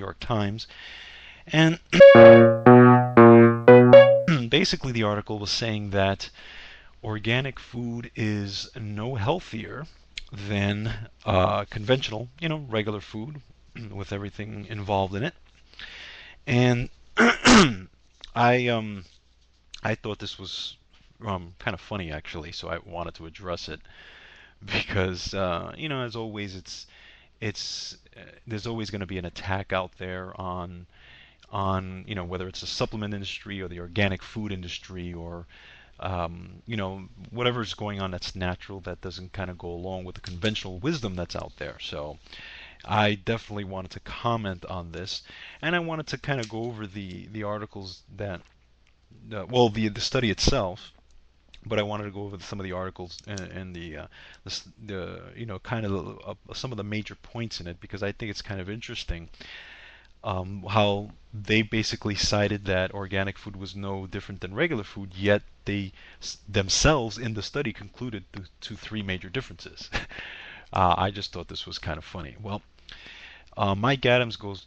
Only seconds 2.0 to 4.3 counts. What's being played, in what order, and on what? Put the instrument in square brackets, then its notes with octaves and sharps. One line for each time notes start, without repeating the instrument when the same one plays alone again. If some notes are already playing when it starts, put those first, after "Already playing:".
Already playing: [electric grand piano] C#5
A#2
B2
A#2
B2 B4
C#5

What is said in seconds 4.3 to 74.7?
basically the article was saying that organic food is no healthier than uh, conventional, you know, regular food with everything involved in it, and I um I thought this was um, kind of funny actually, so I wanted to address it because uh, you know, as always, it's it's uh, there's always going to be an attack out there on on you know whether it's the supplement industry or the organic food industry or um, you know whatever's going on that's natural that doesn't kind of go along with the conventional wisdom that's out there. So I definitely wanted to comment on this, and I wanted to kind of go over the the articles that uh, well the the study itself but I wanted to go over some of the articles and, and the, uh, the, the you know kind of uh, some of the major points in it because I think it's kind of interesting um, how they basically cited that organic food was no different than regular food, yet they themselves in the study concluded to three major differences. uh, I just thought this was kind of funny. Well. Uh, Mike Adams goes.